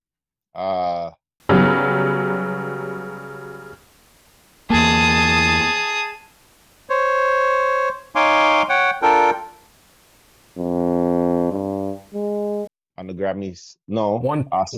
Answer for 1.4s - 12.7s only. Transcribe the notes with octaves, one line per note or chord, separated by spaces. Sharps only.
C#3 F#3 G3 B3
E2 A#3 G#4 A5 D#6
C5 C#5
D#4 C#5 F5 G#5 C6 D6
C#5 F#5 G5
D4 F4 A4 A#4 G5
F2
G2
G#3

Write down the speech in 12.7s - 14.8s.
on the Grammys. No, one Oscars.